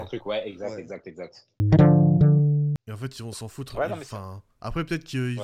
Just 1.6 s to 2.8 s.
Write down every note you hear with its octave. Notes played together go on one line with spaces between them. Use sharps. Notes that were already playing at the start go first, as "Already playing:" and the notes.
Already playing: G#2
D#3
D3 F3
D3